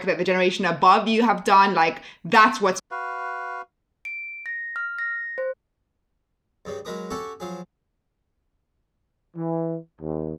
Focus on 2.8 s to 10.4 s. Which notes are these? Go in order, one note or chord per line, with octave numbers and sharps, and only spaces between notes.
F#4 B4 F5
D7
A#6
F6
A#6
C5
G2 C#3 G3
F#3 G#3 A#4 B4 A#5 D#6
C#4 F#4 G4 A4 C#5
F3 F#3 G#4
E3
D#2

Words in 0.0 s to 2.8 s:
that the generation above you have done like that's what's